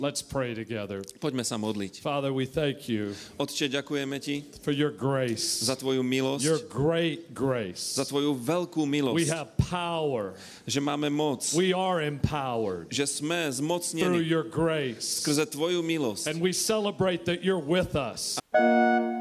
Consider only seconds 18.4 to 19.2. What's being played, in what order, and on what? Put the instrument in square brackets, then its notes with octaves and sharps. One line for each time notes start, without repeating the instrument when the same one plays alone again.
[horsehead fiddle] A#3 F4 [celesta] D#5 [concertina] F#5